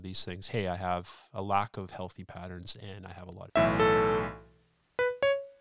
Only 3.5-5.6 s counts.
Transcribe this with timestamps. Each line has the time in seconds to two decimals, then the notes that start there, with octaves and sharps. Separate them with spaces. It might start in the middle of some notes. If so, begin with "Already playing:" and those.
3.56 B1 A2 E3 E5
3.80 A4
4.99 B4
5.23 C#5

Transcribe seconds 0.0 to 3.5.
these things, hey, I have a lack of healthy patterns and I have a lot